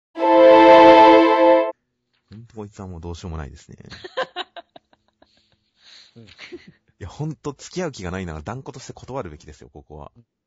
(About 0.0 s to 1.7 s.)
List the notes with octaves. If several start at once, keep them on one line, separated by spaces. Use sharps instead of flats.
E4 A4 C5